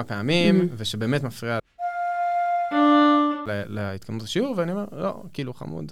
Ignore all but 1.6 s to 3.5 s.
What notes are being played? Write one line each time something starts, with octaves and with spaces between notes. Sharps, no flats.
F5
D4